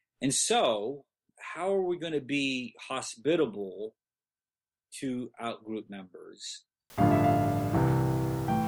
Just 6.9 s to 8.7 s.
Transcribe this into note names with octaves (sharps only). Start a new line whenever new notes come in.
A1 G2 D3 F3 F5
E5
F5
C2 C3 E3
A2 E3 G5